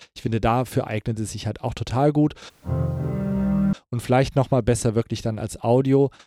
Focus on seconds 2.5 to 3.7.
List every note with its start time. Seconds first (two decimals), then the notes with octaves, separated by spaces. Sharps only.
2.64 F2 C3 D#3
2.97 D2 C3 D#3 G3
3.30 C2 C3